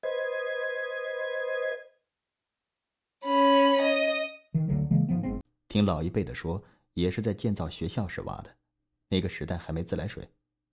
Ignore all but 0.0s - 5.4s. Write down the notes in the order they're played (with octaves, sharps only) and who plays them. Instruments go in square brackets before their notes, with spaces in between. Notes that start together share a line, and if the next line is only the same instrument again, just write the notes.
[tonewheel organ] B4 C5 D#5 G#6
[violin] C#4 B5
D#5
[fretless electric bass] D#3
D2 D3 F#3
C#3 E3 G#3 A#3
G#2 F3 B3
F#1 G#2 B3 C4